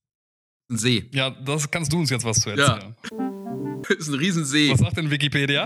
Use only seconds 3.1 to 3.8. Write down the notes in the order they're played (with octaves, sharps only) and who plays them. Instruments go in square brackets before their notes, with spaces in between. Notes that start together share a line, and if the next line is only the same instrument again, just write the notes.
[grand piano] A3
[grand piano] G3 [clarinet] C4
[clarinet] A#3
[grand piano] C3
D3
[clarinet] D4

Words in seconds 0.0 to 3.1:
Ein See. ja, das kannst du uns jetzt was zu Ja, erzählen.